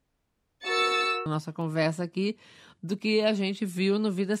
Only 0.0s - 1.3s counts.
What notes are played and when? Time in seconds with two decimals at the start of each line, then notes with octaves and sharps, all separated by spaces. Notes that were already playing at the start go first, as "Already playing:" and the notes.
0.64 F#4 A#4 E6 A6 C#7